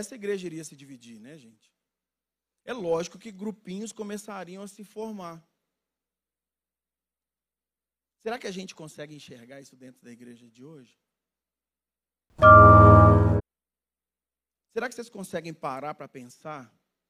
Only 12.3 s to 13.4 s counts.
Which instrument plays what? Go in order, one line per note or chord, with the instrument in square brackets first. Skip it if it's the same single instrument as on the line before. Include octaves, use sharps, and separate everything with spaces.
[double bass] E2 G#2 [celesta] D#5 D6 F6